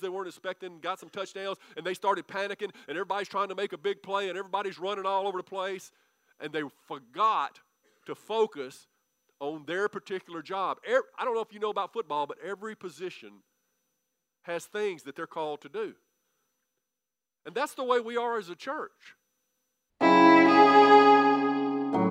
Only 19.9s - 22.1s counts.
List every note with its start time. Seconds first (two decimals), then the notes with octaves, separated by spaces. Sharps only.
20.01 C#3 F#3 C4 D#4 E4
20.49 G#4
21.93 A2 F#3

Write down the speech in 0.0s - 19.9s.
they weren't expecting, got some touchdowns, and they started panicking, and everybody's trying to make a big play, and everybody's running all over the place, and they forgot to focus on their particular job. I don't know if you know about football, but every position has things that they're called to do. And that's the way we are as a church.